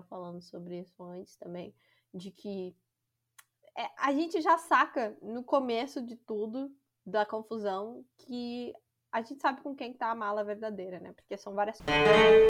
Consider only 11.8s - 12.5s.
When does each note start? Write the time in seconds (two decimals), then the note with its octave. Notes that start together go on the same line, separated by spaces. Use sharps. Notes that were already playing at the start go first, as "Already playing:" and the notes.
11.88 D3
12.05 G#3
12.13 A3